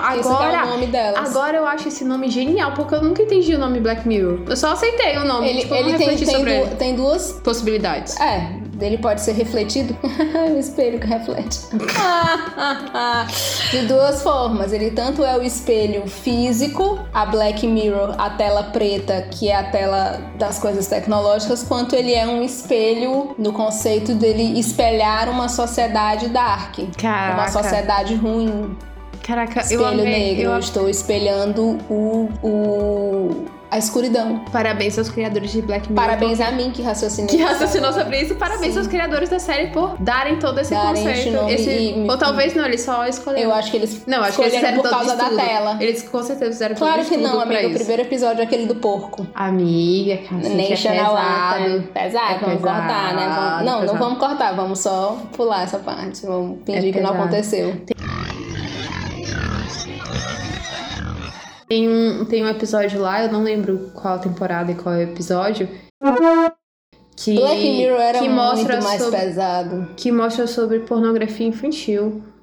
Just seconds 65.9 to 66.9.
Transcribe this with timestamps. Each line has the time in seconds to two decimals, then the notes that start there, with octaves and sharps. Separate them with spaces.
66.04 C#4
66.09 B3
66.15 B4
66.20 E4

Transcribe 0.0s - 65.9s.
É Agora, o nome delas. agora eu acho esse nome genial, porque eu nunca entendi o nome Black Mirror. Eu só aceitei o nome, ele, tipo, ele tem, tem, sobre du- ele. tem duas possibilidades. É, ele pode ser refletido. o espelho que reflete. De duas formas. Ele tanto é o espelho físico, a Black Mirror, a tela preta, que é a tela das coisas tecnológicas, quanto ele é um espelho no conceito dele espelhar uma sociedade dark. Caraca. Uma sociedade ruim. Caraca, eu Espelho amei. negro. Eu Eu estou espelhando o, o, a escuridão. Parabéns aos criadores de Black Mirror. Parabéns a mim que raciocinei. que raciocinou sobre isso. Parabéns Sim. aos criadores da série por darem todo esse Darem conceito. nome esse- e- Ou talvez não, eles só escolheram. Eu acho que eles Não, acho que eles fizeram por causa da tela. Eles com certeza fizeram Claro que não, amiga. O isso. primeiro episódio é aquele do porco. Amiga, cara, assim, que é pesado. Anthem. Pesado, É vamos pesado, cortar, né? Vamos- Não, não pesado. vamos cortar, vamos só pular essa parte. Vamos fingir É que não aconteceu. Tem um, tem um episódio lá, eu não lembro qual temporada e qual episódio,